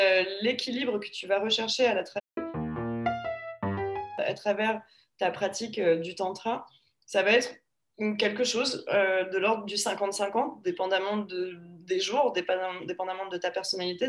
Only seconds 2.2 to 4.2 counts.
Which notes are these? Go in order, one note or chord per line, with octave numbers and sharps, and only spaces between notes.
E4
D#2
A#2
F5
E5
G2
G4
G#5